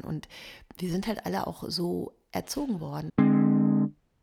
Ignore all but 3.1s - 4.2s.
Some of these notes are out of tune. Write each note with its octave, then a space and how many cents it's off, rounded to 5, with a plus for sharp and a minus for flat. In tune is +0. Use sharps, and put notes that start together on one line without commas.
D3 +35 G#3 +0 C4 +0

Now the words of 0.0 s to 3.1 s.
Und wir sind halt alle auch so erzogen worden.